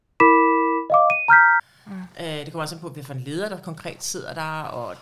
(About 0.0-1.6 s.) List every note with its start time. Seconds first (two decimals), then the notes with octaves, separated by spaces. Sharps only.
0.20 E4 A#4 B5 D6 B6 E7
0.90 D#5 F5 D6
1.10 D#7
1.28 A#5 F6 G6 B6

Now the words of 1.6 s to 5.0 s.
Mm. Øh, det kommer også an på, hvad for en leder, der konkret sidder der, og